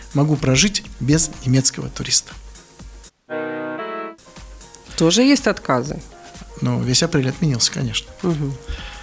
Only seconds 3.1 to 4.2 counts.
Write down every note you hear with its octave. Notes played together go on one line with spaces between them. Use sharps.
B2 D#3
F#3 G#3 A3 E4